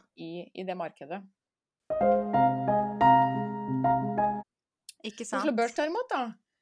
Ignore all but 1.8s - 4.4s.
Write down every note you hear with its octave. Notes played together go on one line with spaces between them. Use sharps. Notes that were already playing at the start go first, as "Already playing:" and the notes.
D#5
G#3 C5 F5
C3 F5 A#5
G#3 D#5 G#5
C3 F5 A#5
G#3
C3
F5 A#5
G#3
D#5 G#5